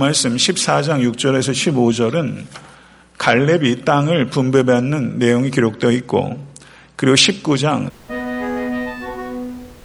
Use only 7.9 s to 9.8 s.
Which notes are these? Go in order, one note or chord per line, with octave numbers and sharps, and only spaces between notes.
B3 D#5
D#5
G#4
D#5
D#5
A5
B3 F#4
F#4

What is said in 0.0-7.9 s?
말씀 14장 6절에서 15절은 갈렙이 땅을 분배받는 내용이 기록되어 있고 그리고 19장